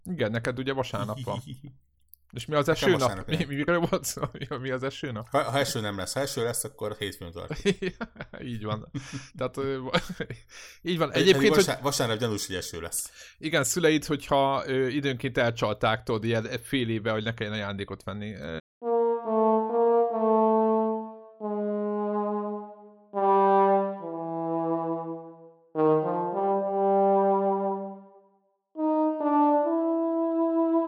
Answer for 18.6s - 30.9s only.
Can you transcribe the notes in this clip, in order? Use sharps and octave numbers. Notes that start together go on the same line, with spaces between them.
A#3
A3
A#3
A3
G#3
G3
E3
D#3
F3
G3
G3
D#4
D4
E4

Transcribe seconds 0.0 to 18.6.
Igen, neked ugye vasárnap van. És mi az eső nap? Mi, miről volt szó? Mi, mi az eső nap? Ha, ha eső nem lesz, ha eső lesz, akkor hétfőn tart. így van. Tehát így van. Egyébként, vasár, hogy... vasárnap gyanús, hogy eső lesz. Igen, szüleid, hogyha ö, időnként elcsalták, tudod, ilyen fél éve, hogy ne kelljen ajándékot venni.